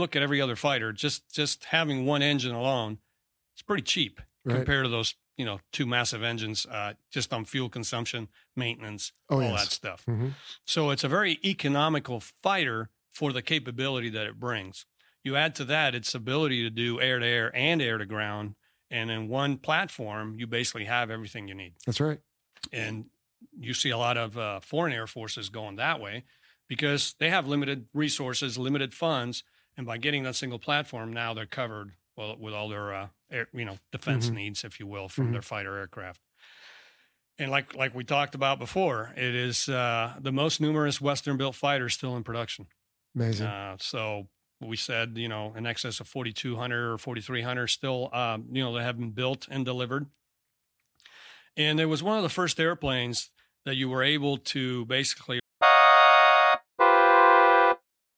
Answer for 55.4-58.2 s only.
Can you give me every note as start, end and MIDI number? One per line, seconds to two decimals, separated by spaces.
55.62 56.54 73
55.62 56.54 75
55.62 56.54 77
55.62 56.54 78
55.62 56.54 82
55.62 56.54 87
56.80 57.71 65
56.80 57.71 67
56.80 57.71 71
56.80 57.71 72